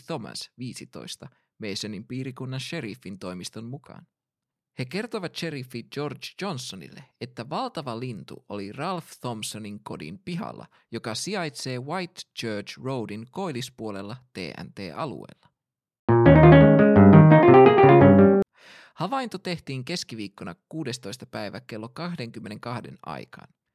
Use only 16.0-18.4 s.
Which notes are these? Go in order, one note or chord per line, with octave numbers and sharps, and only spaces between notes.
A#2
D#2 C#4
D#4
D#3 F4
C#4
G#3
G#3
G2
D#3
A#3 D#4
F4
C3
G4
A#3 G#4
G4
C#3
F4
G2 C#4
G3